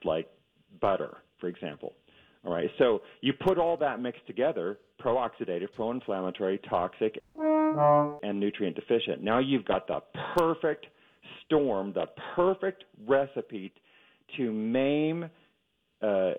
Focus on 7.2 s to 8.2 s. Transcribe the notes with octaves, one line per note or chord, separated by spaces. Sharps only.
D#4
D3